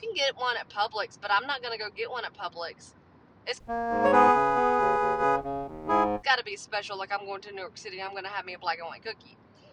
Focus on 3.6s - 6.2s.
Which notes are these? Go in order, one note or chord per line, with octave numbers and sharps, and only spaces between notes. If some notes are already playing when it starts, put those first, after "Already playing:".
A#3
G#2
C#5
B3 G#4 B4
C#3
B3
D#2
D#2
C#3
C#3
D#2
G#2 E4 G#4